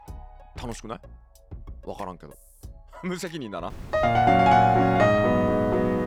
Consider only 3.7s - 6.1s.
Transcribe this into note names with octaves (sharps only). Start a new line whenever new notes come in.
D#5
A#2 F5
F#5
F#3 C#4 F5
F5
G#5
A#2 F#5
F#3 C#4
F5
G#2 D#5
F#3 B3
G#2
F#3 B3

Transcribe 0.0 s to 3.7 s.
楽しくない？わからんけど。無責任だな。